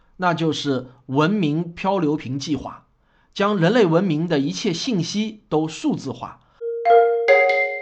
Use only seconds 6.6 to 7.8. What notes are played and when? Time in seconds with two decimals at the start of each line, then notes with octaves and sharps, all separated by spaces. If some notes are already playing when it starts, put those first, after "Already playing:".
Already playing: A#4
6.85 A#4 F5
7.28 G#4 C#5 F#5 C7
7.49 C7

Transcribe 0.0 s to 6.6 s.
那就是文明漂流瓶计划，将人类文明的一切信息都数字化。